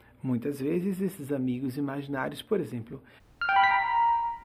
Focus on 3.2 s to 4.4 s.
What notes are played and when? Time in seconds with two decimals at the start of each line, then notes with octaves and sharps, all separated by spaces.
3.41 F6
3.49 G5
3.56 B5
3.64 B6
3.71 A#5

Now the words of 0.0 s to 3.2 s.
muitas vezes esses amigos imaginários, por exemplo,